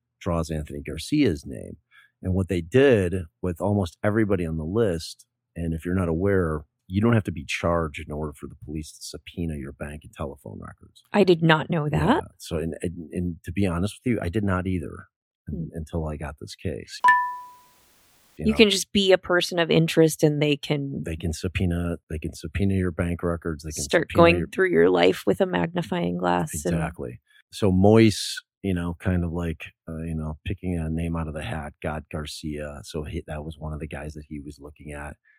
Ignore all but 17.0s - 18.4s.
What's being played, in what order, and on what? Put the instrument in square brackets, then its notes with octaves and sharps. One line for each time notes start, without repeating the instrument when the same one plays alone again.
[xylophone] B5 A6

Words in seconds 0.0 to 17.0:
draws Anthony Garcia's name. And what they did with almost everybody on the list, and if you're not aware, you don't have to be charged in order for the police to subpoena your bank and telephone records. I did not know that. Yeah. So, and, and, and to be honest with you, I did not either Hmm. until I got this case.